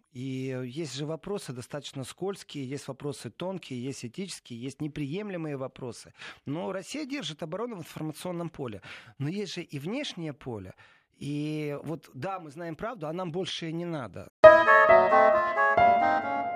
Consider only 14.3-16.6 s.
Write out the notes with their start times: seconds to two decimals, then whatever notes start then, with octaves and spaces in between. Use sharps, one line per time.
14.44 E4 D#5
14.66 A4 C#5
14.89 F#3 E5
15.11 A3 C4
15.34 F4
15.56 G#4 C#5
15.77 G3 F5
16.01 C4 D#4
16.23 C#4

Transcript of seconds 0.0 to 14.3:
И есть же вопросы достаточно скользкие, есть вопросы тонкие, есть этические, есть неприемлемые вопросы. Но Россия держит оборону в информационном поле. Но есть же и внешнее поле. И вот да, мы знаем правду, а нам больше не надо.